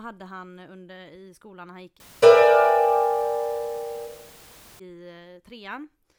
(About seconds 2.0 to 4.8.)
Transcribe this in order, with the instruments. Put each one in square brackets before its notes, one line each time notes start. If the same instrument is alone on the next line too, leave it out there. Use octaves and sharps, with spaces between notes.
[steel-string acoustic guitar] A#4 B4 D5 E5 G5 G#5